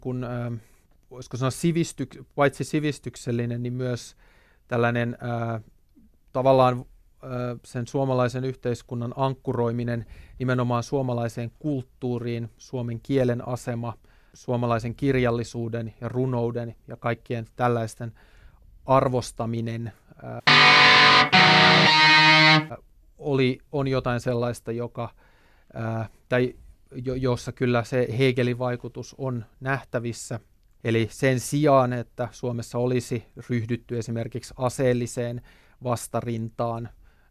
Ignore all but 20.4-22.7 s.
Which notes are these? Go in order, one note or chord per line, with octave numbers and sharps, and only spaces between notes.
D3 B3
D#3 F#3
D#3 A#5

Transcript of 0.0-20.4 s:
kuin, äh, voisiko sanoa sivistyk, paitsi sivistyksellinen, niin myös tällainen äh, tavallaan sen suomalaisen yhteiskunnan ankkuroiminen nimenomaan suomalaiseen kulttuuriin, suomen kielen asema, suomalaisen kirjallisuuden ja runouden ja kaikkien tällaisten arvostaminen